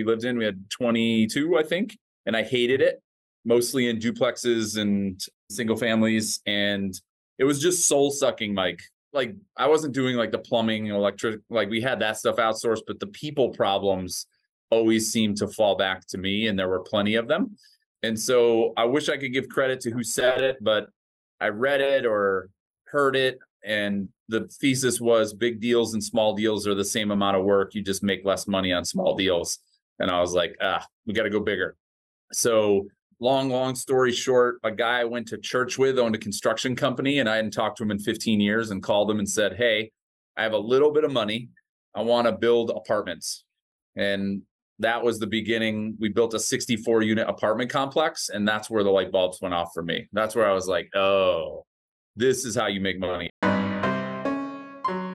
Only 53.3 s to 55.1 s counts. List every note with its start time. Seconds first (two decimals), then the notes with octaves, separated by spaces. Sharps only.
53.43 G#1 G2 D#4 B4 D5
53.83 C3 G3 C5
54.25 C#4
54.84 F#3 C6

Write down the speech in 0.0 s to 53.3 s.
we lived in. We had 22, I think, and I hated it, mostly in duplexes and single families. And it was just soul sucking, Mike like I wasn't doing like the plumbing and electric like we had that stuff outsourced, but the people problems always seemed to fall back to me and there were plenty of them. And so I wish I could give credit to who said it, but I read it or heard it and the thesis was big deals and small deals are the same amount of work. You just make less money on small deals. And I was like, ah, we got to go bigger. So long, long story short, a guy I went to church with owned a construction company and I hadn't talked to him in 15 years and called him and said, Hey, I have a little bit of money. I want to build apartments. And that was the beginning. We built a 64 unit apartment complex. And that's where the light bulbs went off for me. That's where I was like, Oh, this is how you make money